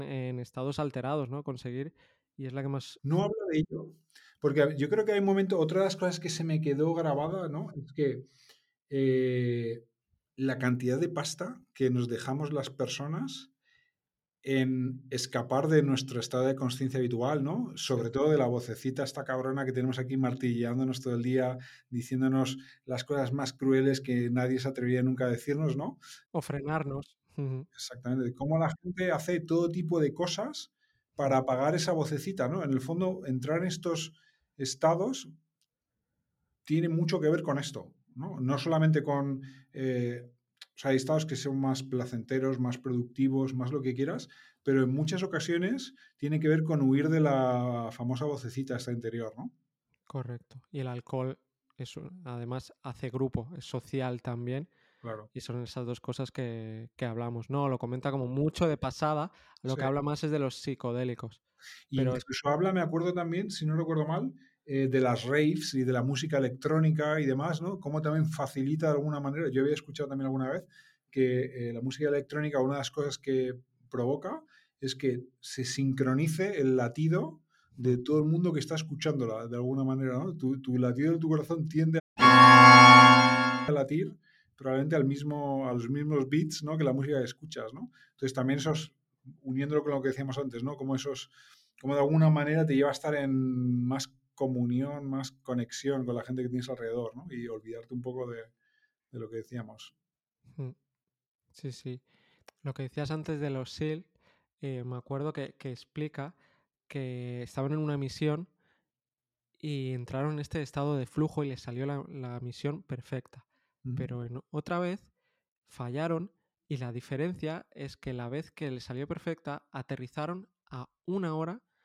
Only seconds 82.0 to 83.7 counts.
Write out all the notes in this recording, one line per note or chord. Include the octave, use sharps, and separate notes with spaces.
B2 C4 A5 C#6 F6 G#6